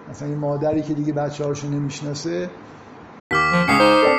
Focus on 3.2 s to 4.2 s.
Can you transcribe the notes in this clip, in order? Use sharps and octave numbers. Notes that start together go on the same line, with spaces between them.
D#2 D6 F6 B6
F3
C#2 G#3 C#4 D#6 C7 C#7
D#4 C5
C4 D4 A4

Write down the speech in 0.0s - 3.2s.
مثلا این مادری که دیگه بچه هاشون نمی‌شناسه.